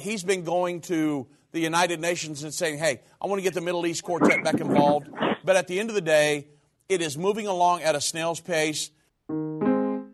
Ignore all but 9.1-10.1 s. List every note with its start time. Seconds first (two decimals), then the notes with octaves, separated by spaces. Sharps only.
9.29 D#3
9.61 G#3 C4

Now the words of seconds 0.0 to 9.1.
He's been going to the United Nations and saying, hey, I want to get the Middle East Quartet back involved. But at the end of the day, it is moving along at a snail's pace.